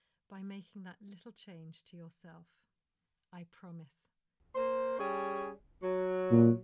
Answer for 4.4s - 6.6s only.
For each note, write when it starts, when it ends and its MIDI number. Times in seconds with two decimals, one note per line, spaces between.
4.55 4.98 58
4.55 4.98 72
4.98 5.51 55
4.98 5.51 61
4.98 5.51 68
5.83 6.59 54
6.31 6.49 46